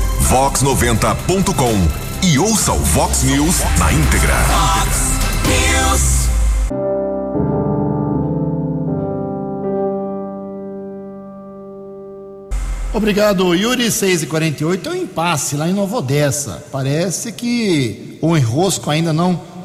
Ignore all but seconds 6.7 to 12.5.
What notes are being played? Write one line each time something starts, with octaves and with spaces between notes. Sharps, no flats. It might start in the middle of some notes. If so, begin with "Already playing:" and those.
Already playing: C2 C3 G3 D4
E1 D2 D3 G3 D4
D2 C3 E3 A3 C4
G1 G2 G3 C4
G3 D4 G4